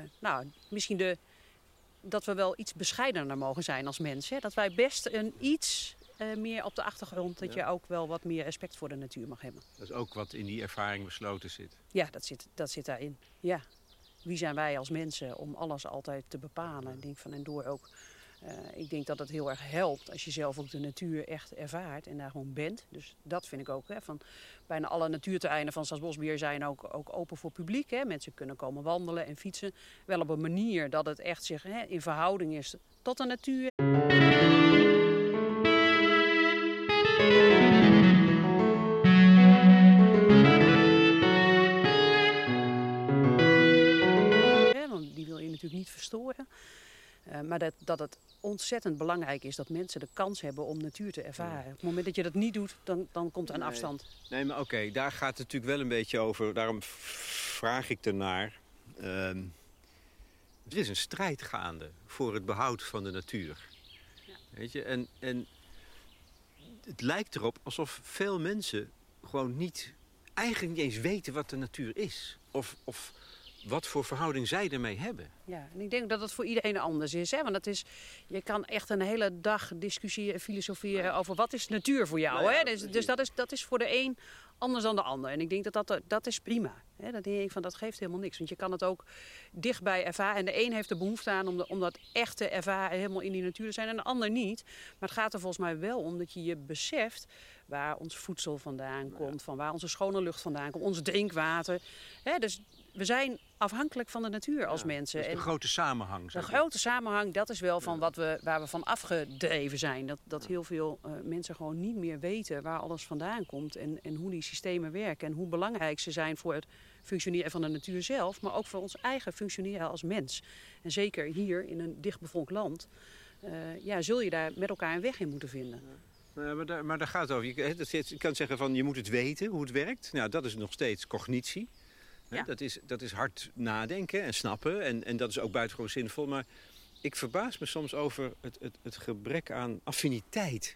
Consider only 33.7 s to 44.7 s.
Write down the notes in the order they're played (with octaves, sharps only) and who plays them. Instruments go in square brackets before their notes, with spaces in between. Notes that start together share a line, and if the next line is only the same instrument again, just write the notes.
[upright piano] C#3
D3
[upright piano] C#3 [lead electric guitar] F#4
[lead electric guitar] E4
[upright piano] D3
[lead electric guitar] D4
[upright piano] E3
G#3
A3
A3
[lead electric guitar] E4
[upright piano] G#3
[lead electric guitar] G#4
A4
[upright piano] G#3 [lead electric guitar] C#5
[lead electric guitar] B4
[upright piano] G#3
[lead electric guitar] A4
[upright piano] F#3 [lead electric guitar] E4
[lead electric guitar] B3
A3
[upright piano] E3 [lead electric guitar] G#3
[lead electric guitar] G#3
F#3
[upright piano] E3
E3
F#3
A3
A3
[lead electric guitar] F#3
[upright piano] B3
A3
G#3
[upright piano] C#3 [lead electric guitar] G#3
[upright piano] D3 [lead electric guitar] E4
[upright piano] E3 [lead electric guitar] A4
[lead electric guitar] B4
A4
[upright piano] F#3 [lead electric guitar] F#4
[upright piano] D3 [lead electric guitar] G#4
[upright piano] B2
C#3
B2
[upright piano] E3 [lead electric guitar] B4
[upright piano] F#3
G#3
[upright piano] A3 [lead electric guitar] B4
[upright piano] B3
A3